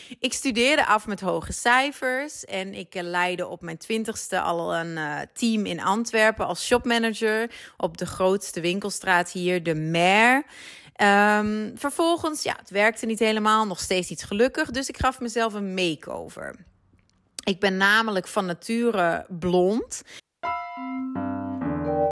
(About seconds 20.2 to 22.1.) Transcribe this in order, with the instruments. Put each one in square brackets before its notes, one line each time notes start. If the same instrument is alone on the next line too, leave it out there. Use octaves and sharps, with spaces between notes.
[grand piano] F5 B5 E6
[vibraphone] C4
[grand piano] G2
E2 D3
[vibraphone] A#4 D5 G5